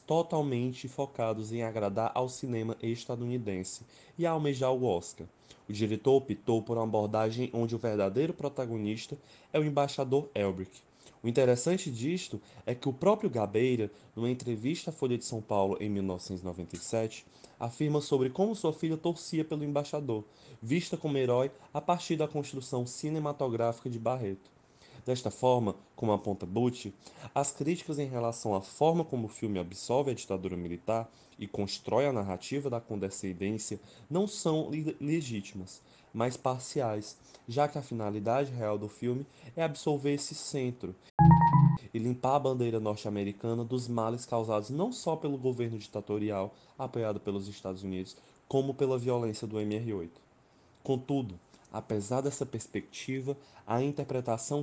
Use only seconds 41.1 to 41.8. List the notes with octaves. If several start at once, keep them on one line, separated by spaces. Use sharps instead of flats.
E2 C#3 E3 G#5
A#5
A#5
C#3 E3 B5